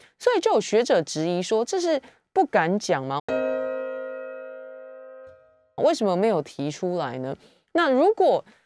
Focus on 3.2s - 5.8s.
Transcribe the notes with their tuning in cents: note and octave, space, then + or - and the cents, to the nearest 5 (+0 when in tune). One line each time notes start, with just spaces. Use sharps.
C4 +0 A#4 +15 D#5 +25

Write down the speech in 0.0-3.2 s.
所以就有学者质疑说，这是不敢讲吗？